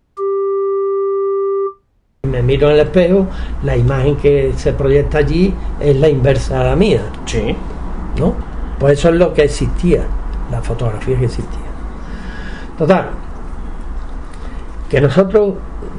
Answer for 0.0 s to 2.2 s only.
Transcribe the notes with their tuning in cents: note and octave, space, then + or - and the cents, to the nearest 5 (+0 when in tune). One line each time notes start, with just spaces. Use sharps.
G4 +5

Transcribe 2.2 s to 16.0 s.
me miro en el espejo, la imagen que se proyecta allí es la inversa a la mía. Sí. ¿No? Pues eso es lo que existía, la fotografía que existía. Total, que nosotros